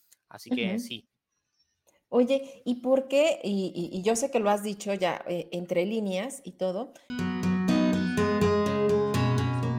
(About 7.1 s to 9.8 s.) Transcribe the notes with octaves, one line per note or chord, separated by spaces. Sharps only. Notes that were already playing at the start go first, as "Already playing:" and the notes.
Already playing: B3
F#3
F#3
B3 D#4
B3
G#3
G#3
C#3
G#3
B2 C#4
B2
A#3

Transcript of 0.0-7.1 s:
Así que sí. Oye, ¿y por qué? Y, yo sé que lo has dicho ya eh, entre líneas y todo,